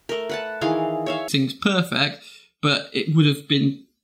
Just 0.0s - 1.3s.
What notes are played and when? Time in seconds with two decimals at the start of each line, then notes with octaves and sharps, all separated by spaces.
0.09 A3 A#4
0.29 B4 F#5 A5
0.61 D#3 E3 G#4 F5
1.06 C#5 E5 F5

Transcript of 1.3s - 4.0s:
things perfect, but it would have been